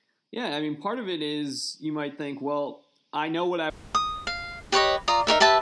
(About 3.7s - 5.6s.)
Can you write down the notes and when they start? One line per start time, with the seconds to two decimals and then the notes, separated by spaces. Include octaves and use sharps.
3.95 D#6
4.27 F5
4.72 G4 B4 C#5 D#5
5.08 F4 D5 A#5 D#6
5.27 D#4 G4 A#4 E5
5.40 G4 B4 E5 A5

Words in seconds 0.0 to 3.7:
Yeah, I mean, part of it is you might think, well, I know what I